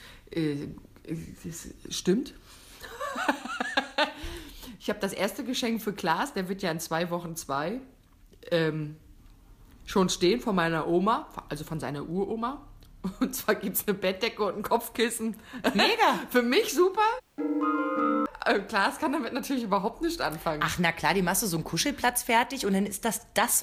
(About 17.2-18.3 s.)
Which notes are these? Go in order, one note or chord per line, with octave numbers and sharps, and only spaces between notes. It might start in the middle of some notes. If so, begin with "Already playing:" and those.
D4 D#4 A#4 B4
C6 D#6 F6
C5 C6
A3 B3 D4 A#4 D#6 E6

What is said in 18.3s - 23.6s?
Äh, Klaas kann damit natürlich überhaupt nicht anfangen. Ach, na klar, die machst du so einen Kuschelplatz fertig und dann ist das das